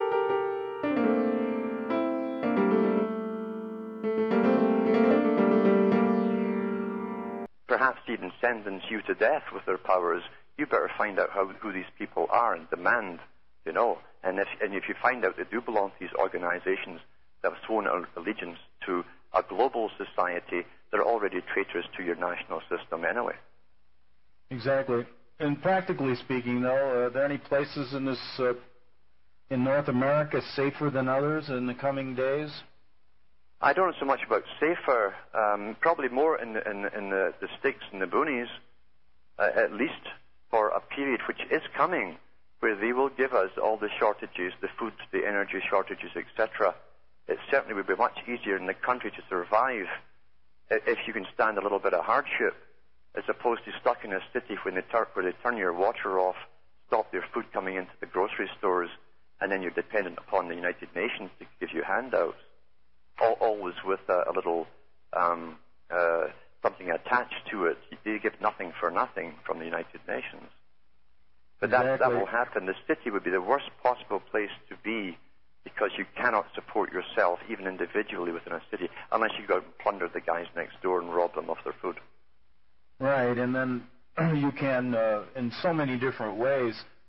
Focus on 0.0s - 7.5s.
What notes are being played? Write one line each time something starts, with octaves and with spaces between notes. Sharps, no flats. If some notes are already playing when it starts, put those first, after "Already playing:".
Already playing: G4 A4 A#4
G4 A#4
G4 A#4
D4
C4
A#3
A3 C4
C4 E4
A#3 D4
G3 A#3
A3
G3
A3
A3
A3
G3 A#3
A3 C4
A3 C4
A3
A#3
C4
A#3 D4
A3
G3 A#3
A3
G3
G3 A#3